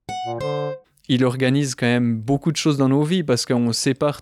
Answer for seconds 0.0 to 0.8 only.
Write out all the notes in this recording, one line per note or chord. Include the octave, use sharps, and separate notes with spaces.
F#5
A#2
D3 C5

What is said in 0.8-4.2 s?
il organise quand même beaucoup de choses dans nos vies parce qu'on sépare